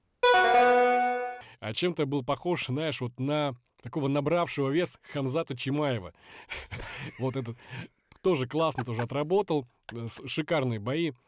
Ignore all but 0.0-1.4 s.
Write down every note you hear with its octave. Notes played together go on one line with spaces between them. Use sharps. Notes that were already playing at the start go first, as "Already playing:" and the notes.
B4
F#4
A#3
B3